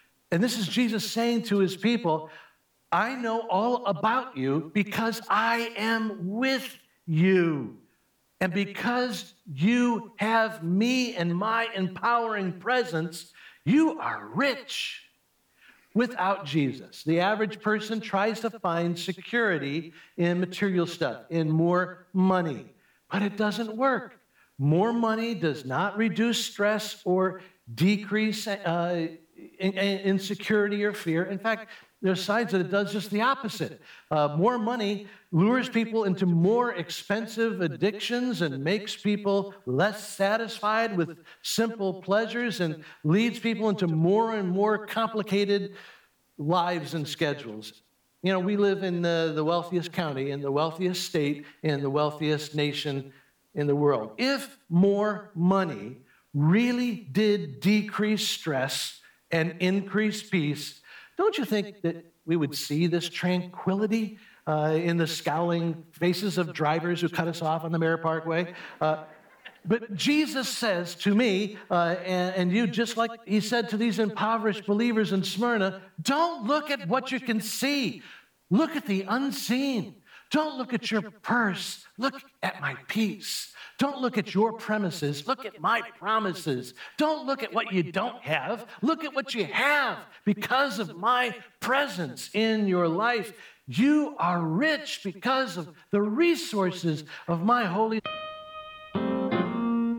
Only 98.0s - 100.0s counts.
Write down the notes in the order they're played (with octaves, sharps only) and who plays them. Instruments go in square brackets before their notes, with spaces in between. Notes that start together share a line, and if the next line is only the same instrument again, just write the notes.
[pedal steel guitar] D#5
G3 A3 C4
F3 F#3 G#3 C4 F4
A#3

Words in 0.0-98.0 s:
And this is Jesus saying to his people, I know all about you because I am with you. And because you have me and my empowering presence, you are rich. without Jesus. The average person tries to find security in material stuff, in more money, but it doesn't work. More money does not reduce stress or decrease uh, insecurity or fear. In fact, there's signs that it does just the opposite. Uh, more money lures people into more expensive addictions and makes people less satisfied with simple pleasures and leads people into more and more complicated lives and schedules. You know, we live in the, the wealthiest county, in the wealthiest state, in the wealthiest nation in the world. If more money really did decrease stress and increase peace, don't you think that we would see this tranquility uh, in the scowling faces of drivers who cut us off on the Merritt Parkway? Uh, but Jesus says to me uh, and, and, you, just like he said to these impoverished believers in Smyrna, don't look at what you can see, look at the unseen. Don't look at your purse, look at my peace. Don't look at your premises, look at my promises. Don't look at what you don't have, look at what you have because of my presence in your life. You are rich because of the resources of my Holy